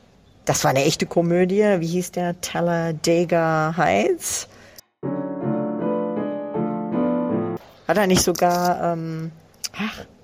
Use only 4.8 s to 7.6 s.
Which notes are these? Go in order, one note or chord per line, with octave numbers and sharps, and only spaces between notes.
D3 F#3 C#4
D3 F#3 A3 D4 F4
F3 A3 D4 F4 B4
G#3 D4 G#4
D3 F3 A3 F4 A4
F3 B3 D4 F4 A4
A2 F3 A3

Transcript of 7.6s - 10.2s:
Hat er nicht sogar, ähm, ach,